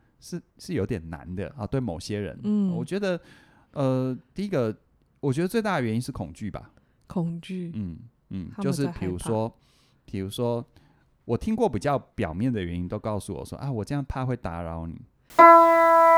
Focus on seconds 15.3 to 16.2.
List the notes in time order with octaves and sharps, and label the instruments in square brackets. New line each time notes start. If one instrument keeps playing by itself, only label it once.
[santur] E4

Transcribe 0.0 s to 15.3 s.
是是有点难的啊。对某些人，嗯，我觉得，呃，第一个，我觉得最大的原因是恐惧吧。恐惧。嗯嗯，就是比如说，比如说。我听过比较表面的原因，都告诉我说啊，我这样怕会打扰你。